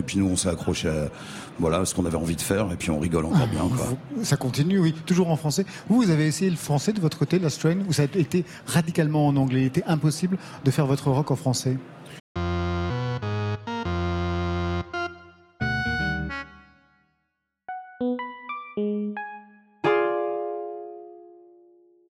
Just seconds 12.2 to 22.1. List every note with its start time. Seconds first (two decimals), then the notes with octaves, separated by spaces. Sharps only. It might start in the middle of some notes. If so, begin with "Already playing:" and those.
12.36 F2
12.90 B2
13.22 G#2
13.67 A#3
13.85 F2
14.94 F4
15.61 D2 B2 A3 F#5
15.85 D#2 A2 A#3
15.98 D2 D#3 G3
16.29 C#4
17.69 F#5
18.01 B3
18.19 B5
18.49 D6
18.77 G#3
19.17 G#5
19.84 F4 G#4 D5 F5 G#5 C6